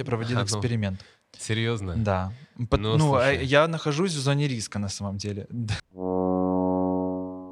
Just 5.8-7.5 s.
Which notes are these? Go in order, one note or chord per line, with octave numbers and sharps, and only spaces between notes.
F#2